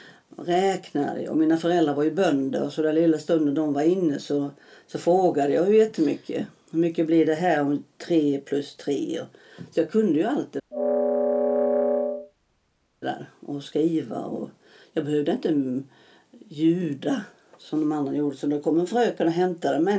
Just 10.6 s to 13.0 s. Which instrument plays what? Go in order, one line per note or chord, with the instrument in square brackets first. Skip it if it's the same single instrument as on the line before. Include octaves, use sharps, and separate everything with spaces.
[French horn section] B3 G#4 C#5 D5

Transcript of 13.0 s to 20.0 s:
där och skriva och jag behövde inte ljuda som de andra gjorde. Så då kom en fröken och hämtade mig